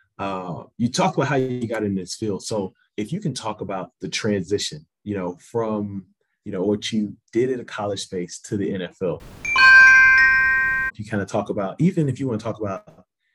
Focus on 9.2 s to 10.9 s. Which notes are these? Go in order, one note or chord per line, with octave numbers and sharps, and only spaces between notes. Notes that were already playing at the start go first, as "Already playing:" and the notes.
D7
C6 G6 D#7
D7
C7
A#6